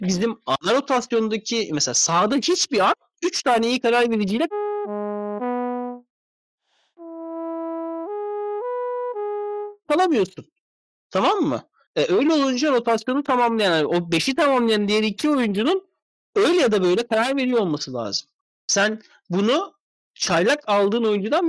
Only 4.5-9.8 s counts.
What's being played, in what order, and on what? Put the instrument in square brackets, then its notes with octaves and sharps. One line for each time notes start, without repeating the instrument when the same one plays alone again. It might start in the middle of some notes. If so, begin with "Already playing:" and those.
Already playing: [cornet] G#4
G#3
B3
E4
G#4
B4
G#4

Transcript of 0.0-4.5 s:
bizim ana rotasyondaki mesela sahada hiçbir an 3 tane iyi karar vericiyle